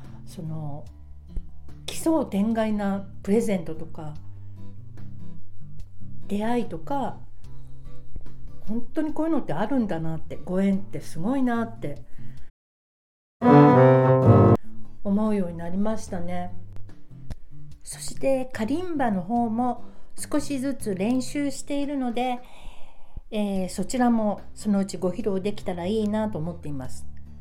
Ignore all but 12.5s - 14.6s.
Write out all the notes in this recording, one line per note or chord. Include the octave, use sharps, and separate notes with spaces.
D3 B3
C3
G1 A#2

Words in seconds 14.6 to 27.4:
思うようになりましたね。そしてカリンバの方も少しずつ練習しているので、えー、そちらもそのうちご披露できたらいいなと思っています。